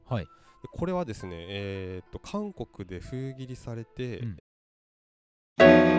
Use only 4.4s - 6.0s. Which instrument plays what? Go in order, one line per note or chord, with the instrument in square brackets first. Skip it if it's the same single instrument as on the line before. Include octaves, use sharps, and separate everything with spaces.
[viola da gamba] E2 F3 D#4 [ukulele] F#4 C#5 E5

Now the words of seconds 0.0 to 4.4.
はい。でこれはですね、えー、と韓国で封切りされて、うん。